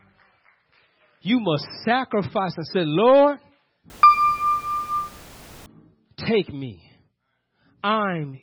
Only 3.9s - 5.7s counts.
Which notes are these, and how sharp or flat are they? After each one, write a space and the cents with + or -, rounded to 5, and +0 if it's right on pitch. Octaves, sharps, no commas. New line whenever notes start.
D6 +25